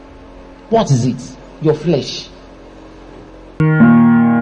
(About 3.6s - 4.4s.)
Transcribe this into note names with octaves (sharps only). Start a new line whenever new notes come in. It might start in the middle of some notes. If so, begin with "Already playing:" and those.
Already playing: D#3
A#2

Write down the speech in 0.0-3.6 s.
What is it? Your flesh.